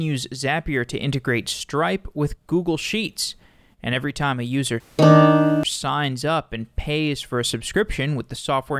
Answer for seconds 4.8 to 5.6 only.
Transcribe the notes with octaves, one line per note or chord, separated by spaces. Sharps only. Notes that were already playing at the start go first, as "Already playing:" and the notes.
D#3 D4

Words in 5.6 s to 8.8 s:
signs up and pays for a subscription with the Software